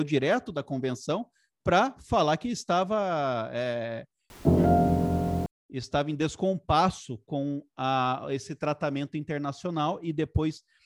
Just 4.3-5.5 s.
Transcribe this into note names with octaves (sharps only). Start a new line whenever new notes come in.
F1 E2 D3 F3 E5
F5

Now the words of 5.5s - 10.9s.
estava em descompasso com a, esse tratamento internacional e depois